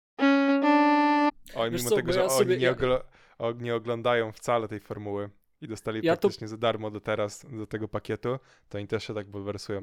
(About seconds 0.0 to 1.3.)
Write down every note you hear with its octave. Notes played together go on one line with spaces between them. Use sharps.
C#4
D4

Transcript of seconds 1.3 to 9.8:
Oni, mimo co, tego, że ja oni sobie, nie, ogl nie, oglądają wcale tej formuły i dostali ja praktycznie to... za darmo do teraz, do tego pakietu, to oni też się tak bulwersują.